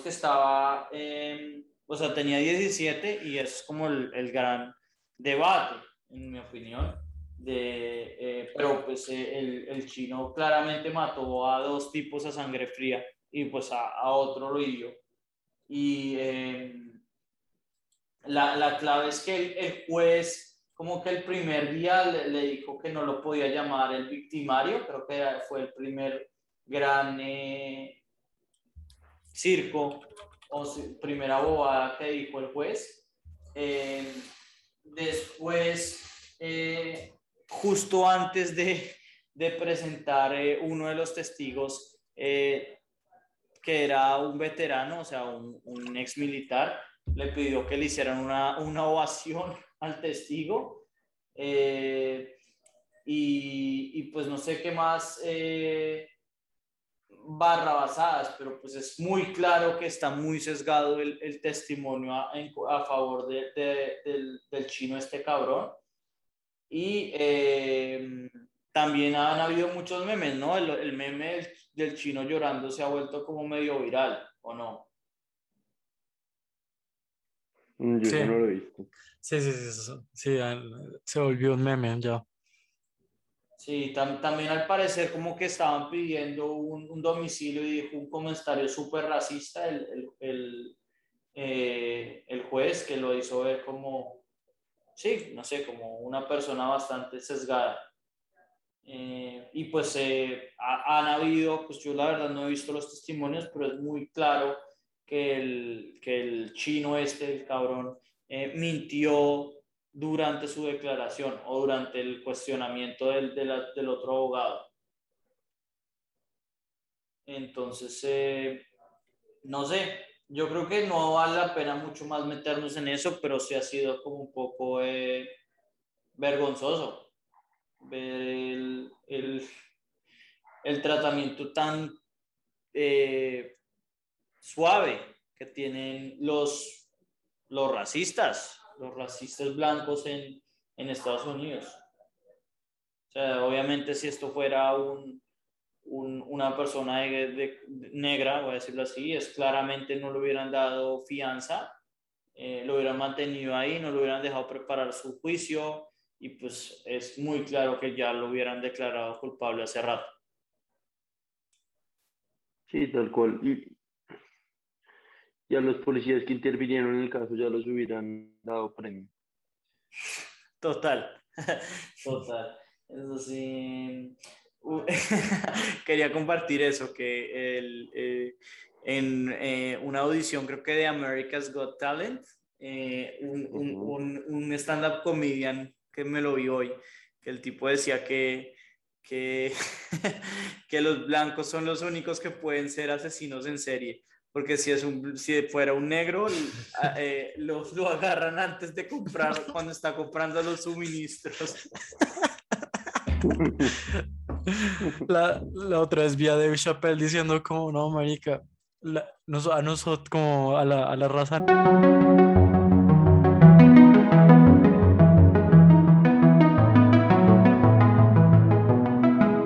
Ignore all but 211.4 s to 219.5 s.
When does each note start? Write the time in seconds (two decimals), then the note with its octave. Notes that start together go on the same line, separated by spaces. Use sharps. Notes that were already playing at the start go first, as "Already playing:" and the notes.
Already playing: F#3
211.48 F#4
211.65 F#3
211.83 C#4
212.01 F#3
212.18 F#4
212.36 F#2
212.54 F#3
212.72 F#2
212.89 D#3
213.06 F#2
213.24 F#3
213.41 E3
213.59 B3
213.76 D#4
213.94 G#3
214.12 E3
214.29 B3
214.47 F#2
214.64 G#3
214.82 F#2
214.99 E3
215.17 F#2
215.35 G#3
215.52 E3
215.70 D#4
215.88 E3
216.05 B3
216.22 E3
216.41 D#4
216.58 A2
216.75 B3
216.93 E4
217.10 F#3
217.28 A2
217.45 B3
217.63 A2
217.81 G#3
217.98 A2
218.16 E3
218.33 A2
218.51 G#3
218.69 B2
218.86 B3
219.03 E4
219.21 G#3